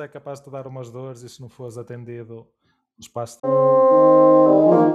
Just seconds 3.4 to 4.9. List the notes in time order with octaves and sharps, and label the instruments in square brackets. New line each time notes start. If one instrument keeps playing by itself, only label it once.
[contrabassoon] C#3 [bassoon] C4
[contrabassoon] D#3
[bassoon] G3
G#3
[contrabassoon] F3
[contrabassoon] D#3 [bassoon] A#3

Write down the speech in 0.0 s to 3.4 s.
é capaz de te dar umas dores e se não fores atendido no espaço